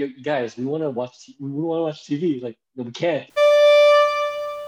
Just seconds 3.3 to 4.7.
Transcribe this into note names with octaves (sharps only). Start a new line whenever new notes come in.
D5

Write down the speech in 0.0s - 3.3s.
"Guys, we want to watch. We want to watch TV." Like, no, we can't.